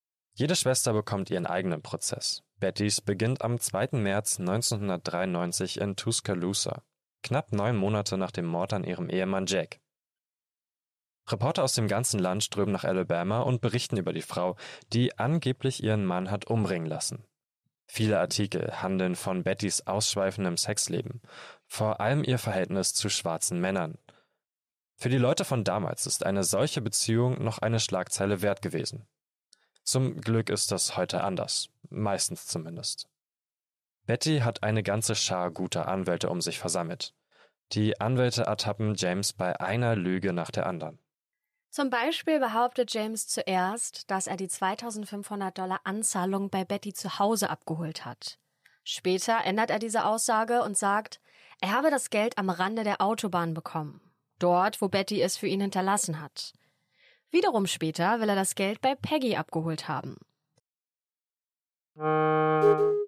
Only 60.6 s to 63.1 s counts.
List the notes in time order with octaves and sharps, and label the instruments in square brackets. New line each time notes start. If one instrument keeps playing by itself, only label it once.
[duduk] D#3
[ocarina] G#4
G#4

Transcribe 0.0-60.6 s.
Jede Schwester bekommt ihren eigenen Prozess. Bettys beginnt am 2. März 1993 in Tuscaloosa, knapp neun Monate nach dem Mord an ihrem Ehemann Jack. Reporter aus dem ganzen Land strömen nach Alabama und berichten über die Frau, die angeblich ihren Mann hat umbringen lassen. Viele Artikel handeln von Bettys ausschweifendem Sexleben, vor allem ihr Verhältnis zu schwarzen Männern. Für die Leute von damals ist eine solche Beziehung noch eine Schlagzeile wert gewesen. Zum Glück ist das heute anders, meistens zumindest. Betty hat eine ganze Schar guter Anwälte um sich versammelt. Die Anwälte ertappen James bei einer Lüge nach der anderen. Zum Beispiel behauptet James zuerst, dass er die 2500 Dollar Anzahlung bei Betty zu Hause abgeholt hat. Später ändert er diese Aussage und sagt, er habe das Geld am Rande der Autobahn bekommen. Dort, wo Betty es für ihn hinterlassen hat. Wiederum später will er das Geld bei Peggy abgeholt haben.